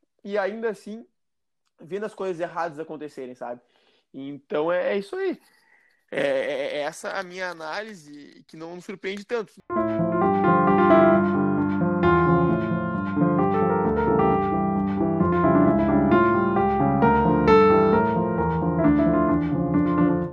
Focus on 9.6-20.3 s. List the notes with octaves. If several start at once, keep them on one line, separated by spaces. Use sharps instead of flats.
F4
A2 E4
F3
F4
G2 G4
D3 F3 F4
G2 G4
F4
D3 G3 E4
F4
G2
D3 G3
G2
F3
E2 F4
C#3 F3
A2
F3
G2
D3 F3
G2 G4
A4
F3
A#4
D2 A4
A#4
C#3 E3 G3 A4
G4
G2
E3 G3
G2
E3 G3
F2 F4
F4
C#3 G3 E4
D4
C#2 E4
E4
C#3 G3 D4
A2 F4
G3
C#2 G4
C#3 G3
D2 A#4
D3 F3
G2 A4
E3 G3
A2 A#4
F3
E2 A#4
D3 F3
E4
D2 D4
E4
D3 F3
F4
E2 D4
C#3 F3
F2 D4
F4
D3 F3 D4
D4